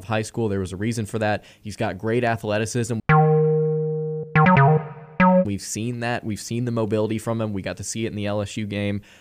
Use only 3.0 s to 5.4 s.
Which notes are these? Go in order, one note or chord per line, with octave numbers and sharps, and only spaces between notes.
D#3
D#3
F#3
C#3
D#3
F#3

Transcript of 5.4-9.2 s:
We've seen that. We've seen the mobility from him. We got to see it in the LSU game.